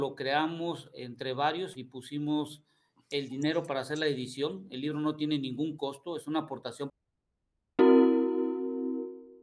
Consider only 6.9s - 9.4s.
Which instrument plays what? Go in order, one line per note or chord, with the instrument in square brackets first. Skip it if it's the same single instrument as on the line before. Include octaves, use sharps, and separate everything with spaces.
[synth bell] C4 E4 F#4 A#4